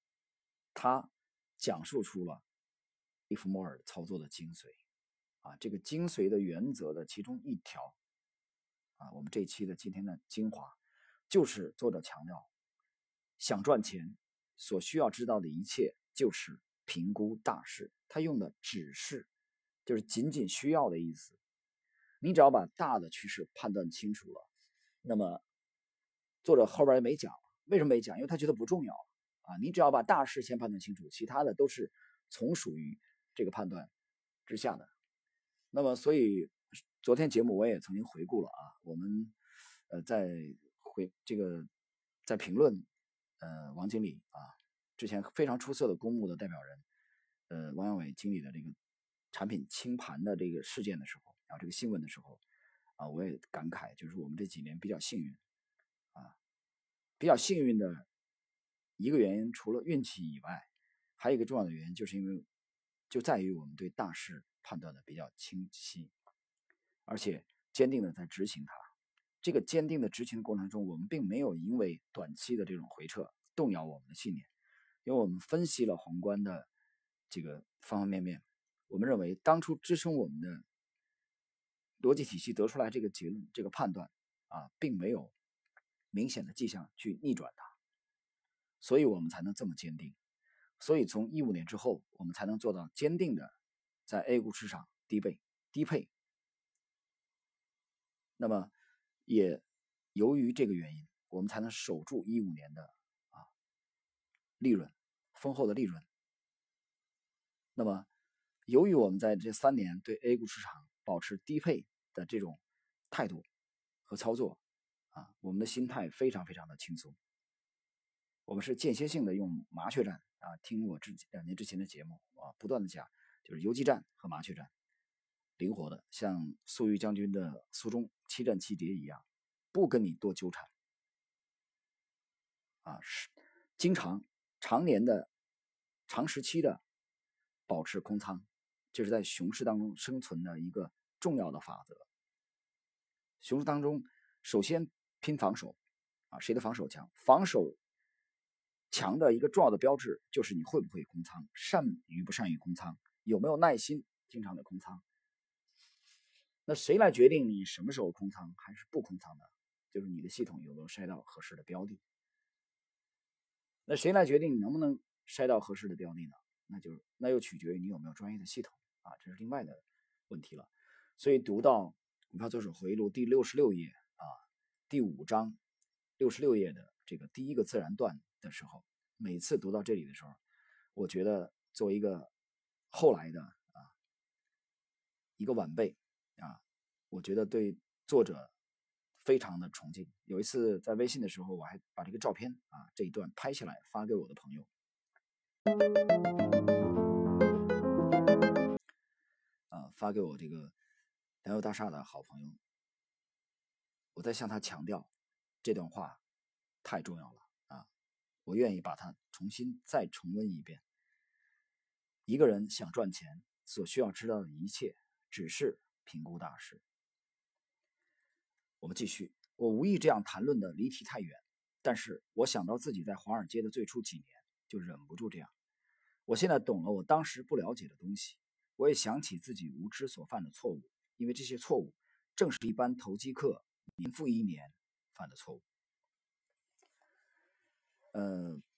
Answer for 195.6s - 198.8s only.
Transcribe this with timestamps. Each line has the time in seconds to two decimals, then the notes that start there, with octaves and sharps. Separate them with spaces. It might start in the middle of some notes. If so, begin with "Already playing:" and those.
195.66 G#3 E5
195.80 G#4 D5
195.95 G#4 D5
196.09 F3 E5
196.24 F3 F5
196.39 G#2 E5
196.52 G#2 D5
196.68 G#3 D5
196.82 F2
196.96 A3
197.11 F2
197.26 F2
197.40 G#3 C5
197.55 G#4
197.69 G#4 B4
197.83 C4
197.98 E3
198.12 E3 F5
198.27 G#3 D5
198.42 G#3 C5
198.56 C4 D5